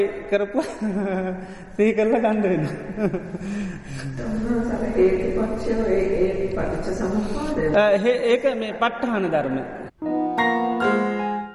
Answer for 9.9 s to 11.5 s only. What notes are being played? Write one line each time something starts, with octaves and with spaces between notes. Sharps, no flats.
F3 B3 D#4 D#5
A#3 A#5 C#6 A#6 C7
G#3 C5 F6
G#5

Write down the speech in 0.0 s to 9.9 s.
කරපු සී කරල ගණ්ඩ වෙන ඒක මේ පට්ටහන ධර්ම